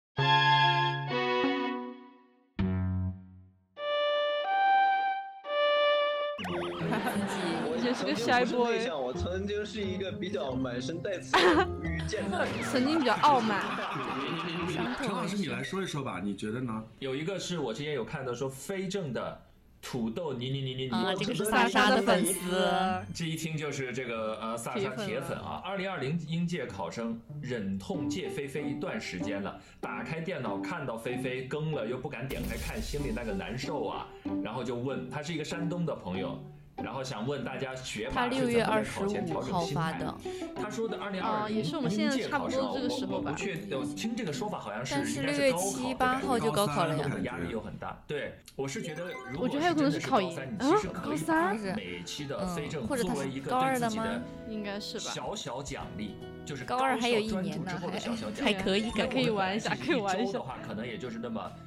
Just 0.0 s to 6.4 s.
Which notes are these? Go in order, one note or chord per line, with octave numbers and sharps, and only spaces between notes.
C#3 F4 A5 G#6
B3 F#4
C#4
F#2
D5
G5
D5